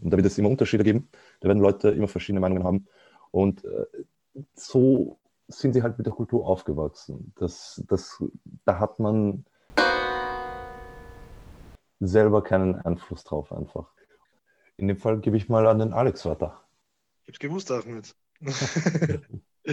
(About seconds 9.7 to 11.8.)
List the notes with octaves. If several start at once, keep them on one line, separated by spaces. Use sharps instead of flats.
A#3 B3 F#4 B4 C5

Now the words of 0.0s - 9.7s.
Und da wird es immer Unterschiede geben, da werden Leute immer verschiedene Meinungen haben. Und äh, so sind sie halt mit der Kultur aufgewachsen. Das, das, da hat man